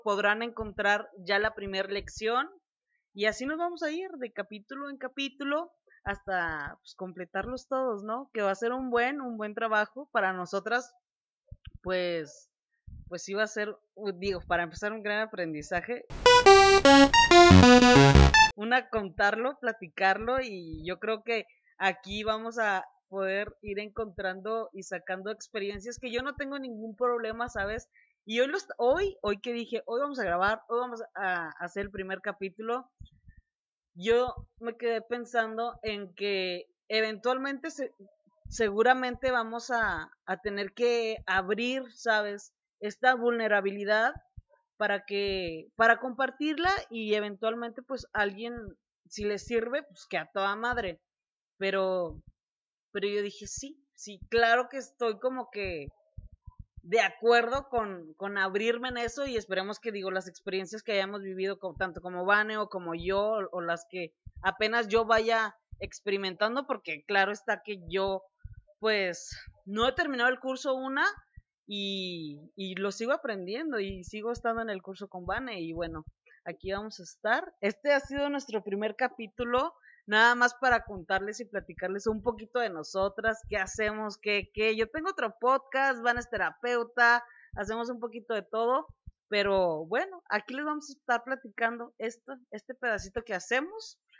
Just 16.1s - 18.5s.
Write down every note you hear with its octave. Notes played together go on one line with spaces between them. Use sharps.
B4
G4
C#4
A#5
F4
F#2
B3
B3
C#3
C#2
A5